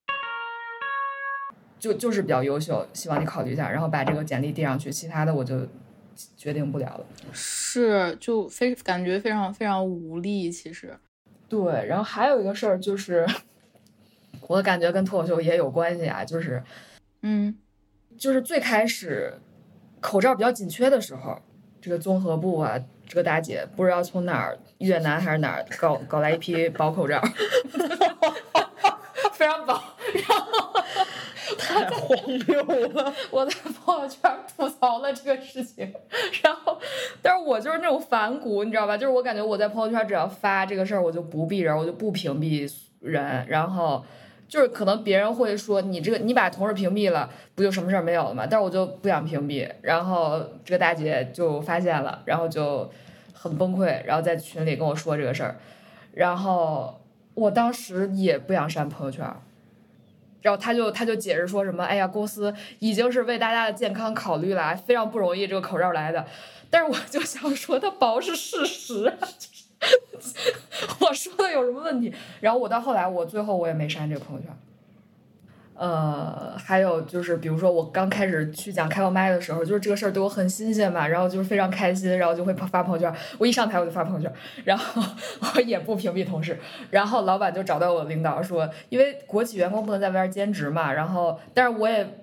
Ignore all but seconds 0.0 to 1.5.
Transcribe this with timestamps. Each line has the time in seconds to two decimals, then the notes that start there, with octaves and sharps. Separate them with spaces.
0.09 C#5
0.23 A#4
0.81 C#5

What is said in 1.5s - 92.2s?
就就是比较优秀，希望你考虑一下，然后把这个简历递上去，其他的我就决定不了了。是就非感觉非常非常无力，其实。对，然后还有一个事儿就是，我感觉跟脱口秀也有关系啊，就是嗯就是最开始口罩比较紧缺的时候，这个综合部啊，这个大姐不知道从哪儿越南还是哪儿搞搞来一批薄口罩，非常薄。太荒谬了。我在朋友圈吐槽了这个事情，然后，但是我就是那种反骨，你知道吧？就是我感觉我在朋友圈只要发这个事儿，我就不避人，我就不屏蔽人，然后就是可能别人会说你这个你把同事屏蔽了，不就什么事儿没有了吗？但是我就不想屏蔽，然后这个大姐就发现了，然后就很崩溃，然后在群里跟我说这个事儿，然后我当时也不想删朋友圈。然后他就他就解释说什么，哎呀，公司已经是为大家的健康考虑了，非常不容易这个口罩来的。但是我就想说，它薄是事实，就是我说的有什么问题？然后我到后来，我最后我也没删这个朋友圈。呃，还有就是，比如说我刚开始去讲开放麦的时候，就是这个事儿对我很新鲜嘛，然后就是非常开心，然后就会发朋友圈。我一上台我就发朋友圈，然后我也不屏蔽同事。然后老板就找到我领导说，因为国企员工不能在外边兼职嘛，然后但是我也